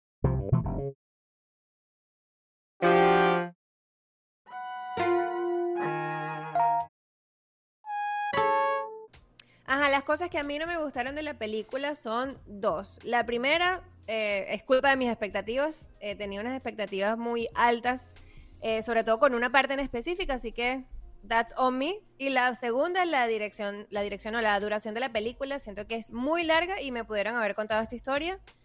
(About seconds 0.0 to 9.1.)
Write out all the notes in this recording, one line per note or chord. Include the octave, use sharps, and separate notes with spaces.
C2 C3 F3
G2
B2 E3 F3 A3
F1 G2
C#3
F3 D4 F#4 G4
F#5 B5
F4 A#4
D#3 G#5
F5 A#5
G#5
A4 C#5 B5